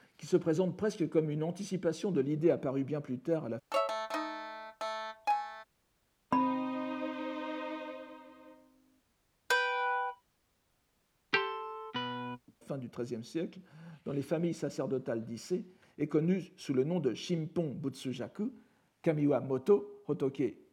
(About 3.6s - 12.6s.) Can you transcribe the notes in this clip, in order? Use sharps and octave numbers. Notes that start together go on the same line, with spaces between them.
A4 C#5 E5
A3
A3 D#4
A3
A3 G#5
C4 D#4 C5 B5
B4 G5
G4 A4 A5 C6
B2 B4